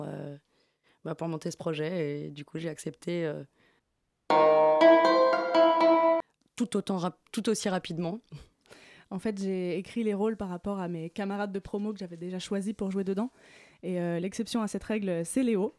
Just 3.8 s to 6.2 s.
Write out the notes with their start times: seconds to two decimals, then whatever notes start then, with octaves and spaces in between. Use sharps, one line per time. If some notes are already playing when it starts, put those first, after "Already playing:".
4.30 D#3
4.81 E4
5.05 C5
5.33 F5
5.55 E4
5.81 E4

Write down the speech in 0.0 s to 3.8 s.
euh, bah, pour monter ce projet. Et du coup, j'ai accepté euh,